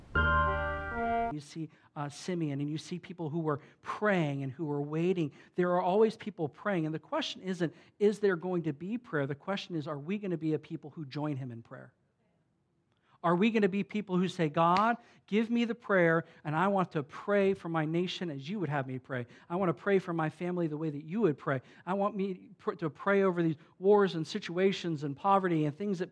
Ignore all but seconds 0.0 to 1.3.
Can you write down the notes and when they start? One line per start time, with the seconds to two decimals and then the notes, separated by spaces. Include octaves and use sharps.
0.15 D#2 D4 C6 F6 G6
0.46 G4
0.91 A#3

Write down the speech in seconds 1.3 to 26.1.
you see uh, Simeon and you see people who were praying and who were waiting. There are always people praying. And the question isn't, is there going to be prayer? The question is, are we going to be a people who join him in prayer? Are we going to be people who say, God, give me the prayer, and I want to pray for my nation as you would have me pray? I want to pray for my family the way that you would pray. I want me to pray over these wars and situations and poverty and things that